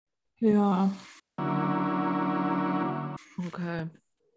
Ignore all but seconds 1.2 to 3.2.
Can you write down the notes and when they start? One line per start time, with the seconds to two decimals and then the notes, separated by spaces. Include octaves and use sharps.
1.38 D3 F#3 A#3 C#4 E4